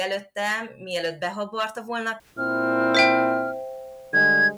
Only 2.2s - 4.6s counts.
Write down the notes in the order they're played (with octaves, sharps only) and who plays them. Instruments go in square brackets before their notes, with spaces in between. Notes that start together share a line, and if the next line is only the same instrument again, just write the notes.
[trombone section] A#2 C4 E4 [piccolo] F6
[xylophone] C5 E5 G5
[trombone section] D3 G3 G#3 [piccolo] G#6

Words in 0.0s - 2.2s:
előtte, mielőtt behabarta volna,